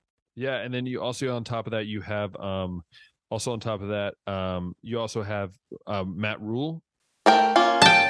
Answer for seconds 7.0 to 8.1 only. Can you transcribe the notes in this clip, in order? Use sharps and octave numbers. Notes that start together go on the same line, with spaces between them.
A3 A#4 G5
A#3 C#4 F4
G5 A5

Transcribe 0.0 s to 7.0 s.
Yeah, and then you also on top of that you have um also on top of that um you also have um, Matt Rhule